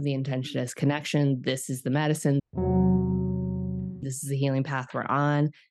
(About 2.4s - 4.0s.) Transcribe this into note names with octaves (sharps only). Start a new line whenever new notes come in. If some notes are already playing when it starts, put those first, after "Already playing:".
E2 C3 F#3